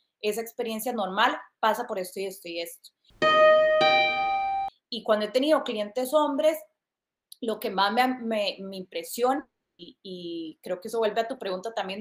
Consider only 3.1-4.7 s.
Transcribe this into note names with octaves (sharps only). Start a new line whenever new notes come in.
D#5
G5